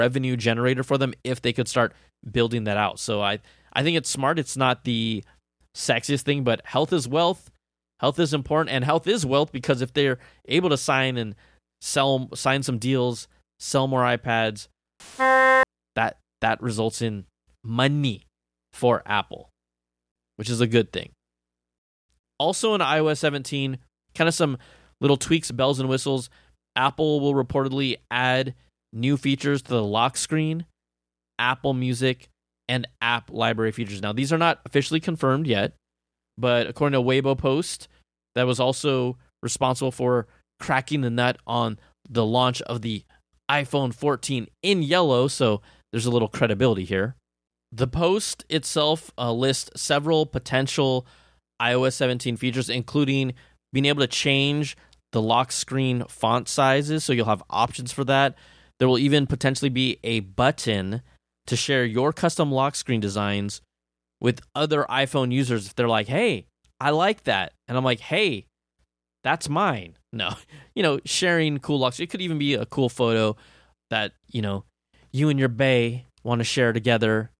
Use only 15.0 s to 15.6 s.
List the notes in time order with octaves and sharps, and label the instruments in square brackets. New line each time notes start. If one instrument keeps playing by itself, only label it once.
[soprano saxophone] C4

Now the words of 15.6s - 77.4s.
that that results in money for Apple, which is a good thing. Also in iOS 17, kind of some little tweaks, bells and whistles. Apple will reportedly add new features to the lock screen, Apple Music, and app library features. Now, these are not officially confirmed yet, but according to Weibo Post, that was also responsible for cracking the nut on the launch of the iPhone 14 in yellow. So there's a little credibility here. the post itself uh, lists several potential iOS 17 features, including being able to change the lock screen font sizes. So you'll have options for that. There will even potentially be a button to share your custom lock screen designs with other iPhone users if they're like, hey, I like that. And I'm like, hey, that's mine. No, you know, sharing cool locks. It could even be a cool photo that, you know, you and your bay want to share together